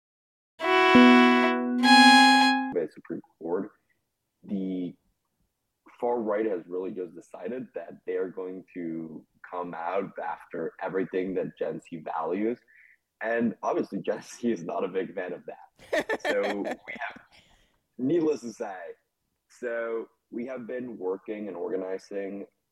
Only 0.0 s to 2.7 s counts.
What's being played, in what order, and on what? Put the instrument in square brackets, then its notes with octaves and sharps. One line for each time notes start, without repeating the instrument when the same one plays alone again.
[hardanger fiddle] E4 F#4
[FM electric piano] B3
[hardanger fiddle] C4 G#5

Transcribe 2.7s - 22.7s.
by the Supreme Court, the far right has really just decided that they're going to come out after everything that Gen Z values. And obviously, Gen Z is not a big fan of that. So we have, needless to say, so we have been working and organizing